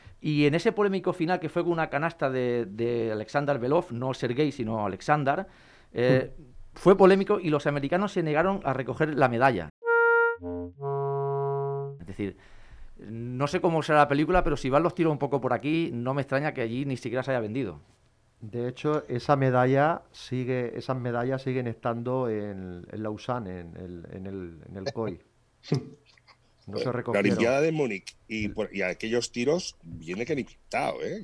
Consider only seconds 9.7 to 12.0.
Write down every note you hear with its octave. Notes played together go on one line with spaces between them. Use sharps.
A#4
F2
C#3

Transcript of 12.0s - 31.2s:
Es decir, no sé cómo será la película, pero si van los tiros un poco por aquí, no me extraña que allí ni siquiera se haya vendido. De hecho, esa medalla sigue, esas medallas siguen estando en, en Lausanne, en el, en el, en el COI. No se la recogieron. Olimpiada de Múnich y, por- y aquellos tiros viene que ni pintado, ¿eh?